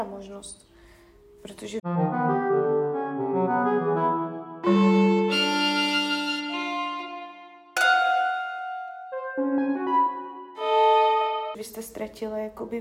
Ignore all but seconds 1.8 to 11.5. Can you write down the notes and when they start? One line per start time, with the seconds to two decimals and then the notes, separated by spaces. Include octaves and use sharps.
1.85 F3
1.97 D#3
2.12 B3
2.28 G4
2.51 D3
2.93 C#4
3.18 C3
3.33 F#3
3.48 B3
3.64 G#4
3.79 E3
3.95 E4
4.64 G3 F4 A4
5.29 D4 F6
6.50 F4
7.77 F5 F#5
9.12 C5
9.38 C#4
9.58 G#5
9.75 F#4
9.87 B5
10.58 A4 D#5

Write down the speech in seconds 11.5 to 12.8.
vy jste ztratila jakoby